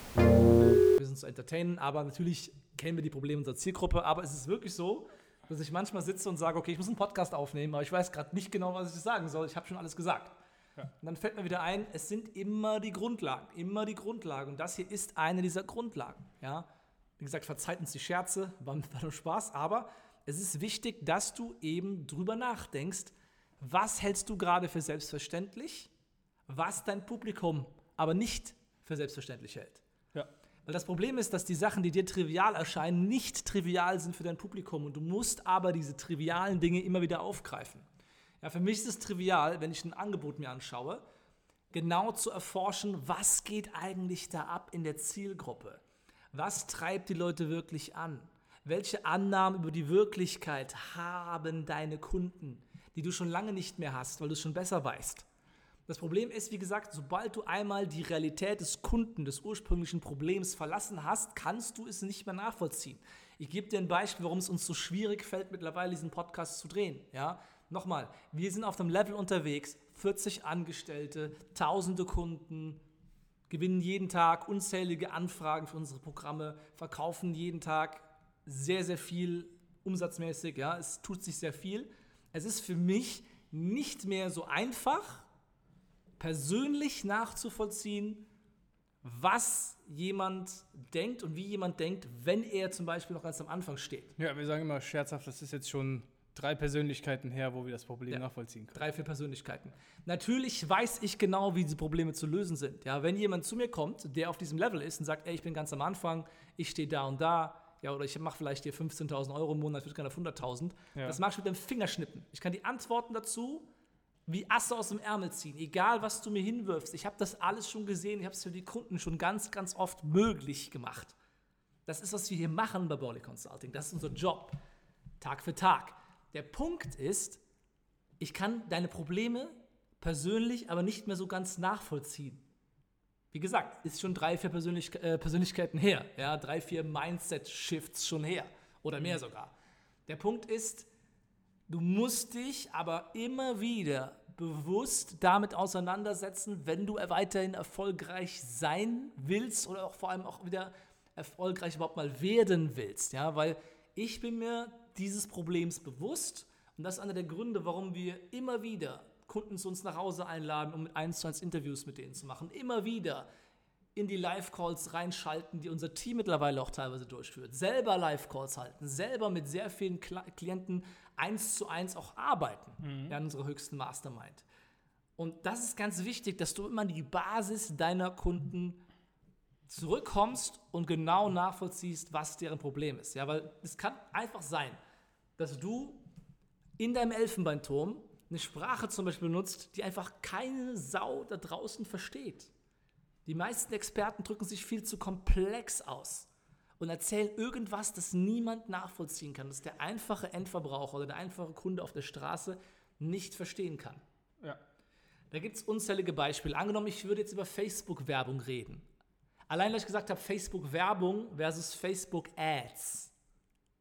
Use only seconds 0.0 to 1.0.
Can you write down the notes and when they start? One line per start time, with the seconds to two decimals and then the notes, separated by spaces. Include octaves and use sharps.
0.17 F2 A#2 G3 F4 D5
0.61 F#4 G#4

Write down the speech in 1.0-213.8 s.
bisschen zu entertainen. Aber natürlich kennen wir die Probleme unserer Zielgruppe. Aber es ist wirklich so, dass ich manchmal sitze und sage, okay, ich muss einen Podcast aufnehmen, aber ich weiß gerade nicht genau, was ich sagen soll. Ich habe schon alles gesagt. Und dann fällt mir wieder ein, es sind immer die Grundlagen, immer die Grundlagen. Und das hier ist eine dieser Grundlagen. Ja? Wie gesagt, verzeiht uns die Scherze, war, war nur Spaß, aber es ist wichtig, dass du eben drüber nachdenkst, was hältst du gerade für selbstverständlich, was dein Publikum aber nicht für selbstverständlich hält. Ja. Weil das Problem ist, dass die Sachen, die dir trivial erscheinen, nicht trivial sind für dein Publikum und du musst aber diese trivialen Dinge immer wieder aufgreifen. Ja, für mich ist es trivial, wenn ich ein Angebot mir anschaue, genau zu erforschen, was geht eigentlich da ab in der Zielgruppe? Was treibt die Leute wirklich an? Welche Annahmen über die Wirklichkeit haben deine Kunden, die du schon lange nicht mehr hast, weil du es schon besser weißt? Das Problem ist, wie gesagt, sobald du einmal die Realität des Kunden, des ursprünglichen Problems verlassen hast, kannst du es nicht mehr nachvollziehen. Ich gebe dir ein Beispiel, warum es uns so schwierig fällt, mittlerweile diesen Podcast zu drehen. Ja? Nochmal, wir sind auf dem Level unterwegs, 40 Angestellte, tausende Kunden, gewinnen jeden Tag unzählige Anfragen für unsere Programme, verkaufen jeden Tag sehr, sehr viel umsatzmäßig. Ja? Es tut sich sehr viel. Es ist für mich nicht mehr so einfach, persönlich nachzuvollziehen, was jemand denkt und wie jemand denkt, wenn er zum Beispiel noch ganz am Anfang steht. Ja, wir sagen immer scherzhaft, das ist jetzt schon drei Persönlichkeiten her, wo wir das Problem Ja. nachvollziehen können. Drei, vier Persönlichkeiten. Natürlich weiß ich genau, wie diese Probleme zu lösen sind. Ja, wenn jemand zu mir kommt, der auf diesem Level ist und sagt, ey, ich bin ganz am Anfang, ich stehe da und da, ja, oder ich mache vielleicht hier 15.000 Euro im Monat, ich würde gerne auf 100.000, Ja. das mag ich mit dem Fingerschnippen. Ich kann die Antworten dazu wie Asse aus dem Ärmel ziehen, egal was du mir hinwirfst. Ich habe das alles schon gesehen, ich habe es für die Kunden schon ganz, ganz oft möglich gemacht. Das ist, was wir hier machen bei Bowley Consulting. Das ist unser Job. Tag für Tag. Der Punkt ist, ich kann deine Probleme persönlich aber nicht mehr so ganz nachvollziehen. Wie gesagt, ist schon drei, vier Persönlich äh, Persönlichkeiten her. Ja, drei, vier Mindset-Shifts schon her. Oder mehr sogar. Der Punkt ist, du musst dich aber immer wieder bewusst damit auseinandersetzen, wenn du weiterhin erfolgreich sein willst oder auch vor allem auch wieder erfolgreich überhaupt mal werden willst. Ja, weil ich bin mir dieses Problems bewusst und das ist einer der Gründe, warum wir immer wieder Kunden zu uns nach Hause einladen, um mit 1 zu 1 Interviews mit denen zu machen. Immer wieder in die Live-Calls reinschalten, die unser Team mittlerweile auch teilweise durchführt. Selber Live-Calls halten, selber mit sehr vielen Kla Klienten eins zu eins auch arbeiten, ja, in unserer höchsten Mastermind. Und das ist ganz wichtig, dass du immer an die Basis deiner Kunden zurückkommst und genau nachvollziehst, was deren Problem ist. Ja, weil es kann einfach sein, dass du in deinem Elfenbeinturm eine Sprache zum Beispiel benutzt, die einfach keine Sau da draußen versteht. Die meisten Experten drücken sich viel zu komplex aus und erzählen irgendwas, das niemand nachvollziehen kann, das der einfache Endverbraucher oder der einfache Kunde auf der Straße nicht verstehen kann. Ja. Da gibt es unzählige Beispiele. Angenommen, ich würde jetzt über Facebook-Werbung reden. Allein, weil ich gesagt habe, Facebook-Werbung versus Facebook-Ads